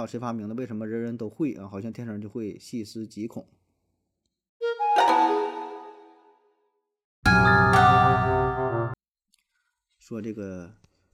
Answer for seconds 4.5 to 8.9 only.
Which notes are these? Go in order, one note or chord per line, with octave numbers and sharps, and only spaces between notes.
A#4
G#5
G4 F#5 A#5
B3 E4 A5
G#4
A#1 F#2 C3 G#5 F6 G#6
D#6 F6 A6
G4 F#5
C3
C3
A#2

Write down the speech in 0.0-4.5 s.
哈，谁发明的？为什么人人都会啊？好像天生就会细思极恐。